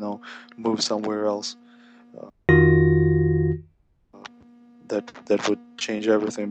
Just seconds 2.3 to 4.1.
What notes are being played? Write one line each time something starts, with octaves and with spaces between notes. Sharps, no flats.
F2 D#3 F4 F#4 A#6